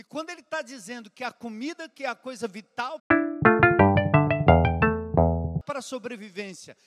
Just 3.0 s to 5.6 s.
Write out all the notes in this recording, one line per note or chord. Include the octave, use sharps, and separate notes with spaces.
D4 E4
A3 F4
F4
G2 G4
D5
D3 E5
E5
E2 F5
G5
A3 A5
E2